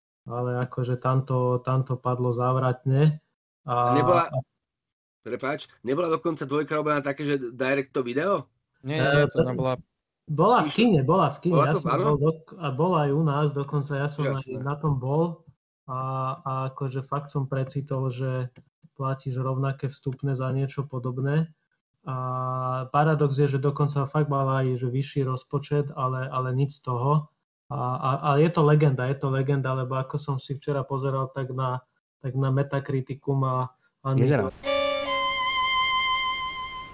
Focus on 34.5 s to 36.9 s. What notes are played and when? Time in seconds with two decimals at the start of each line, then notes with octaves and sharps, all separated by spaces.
34.64 C#4 D5
35.08 C6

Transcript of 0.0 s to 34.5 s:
ale akože tamto, tamto padlo závratne. A, nebola, prepáč, nebola dokonca dvojka robená také, že direct to video? Nie, nie, to bola bola v kine, bola v kine. Bola, to, ja som bol do, a bola aj u nás, dokonca ja som aj na tom bol a, a akože fakt som precitol, že platíš rovnaké vstupné za niečo podobné. A paradox je, že dokonca fakt mal aj že vyšší rozpočet, ale, ale nič z toho. A, a, a je to legenda, je to legenda, lebo ako som si včera pozeral, tak na, tak na Metakritiku má Andy